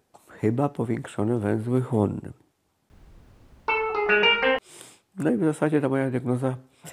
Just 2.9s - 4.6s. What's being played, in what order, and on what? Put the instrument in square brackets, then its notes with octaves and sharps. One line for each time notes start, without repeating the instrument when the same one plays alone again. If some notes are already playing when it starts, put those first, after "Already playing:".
[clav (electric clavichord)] A4
G#4
G#3
A#4
C4